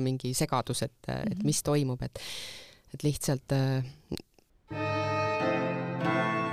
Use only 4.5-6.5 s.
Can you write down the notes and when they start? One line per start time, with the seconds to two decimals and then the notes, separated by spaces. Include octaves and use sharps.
4.71 G#2 D3 D#4 A4 D#5
5.40 A2 C3 F3 C4 C5
6.01 A2 E3 A5 C#6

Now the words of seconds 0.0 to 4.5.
mingi segadus, et -hmm. et mis toimub, et et lihtsalt äh,